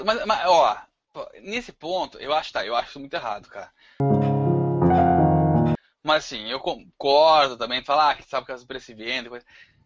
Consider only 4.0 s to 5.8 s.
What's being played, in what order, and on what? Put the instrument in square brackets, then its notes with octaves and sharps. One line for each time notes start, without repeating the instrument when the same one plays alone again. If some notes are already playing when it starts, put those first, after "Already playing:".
Already playing: [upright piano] C#3 F5
G#2
F3
F2
F#5
F5
F#5
D#3
A#2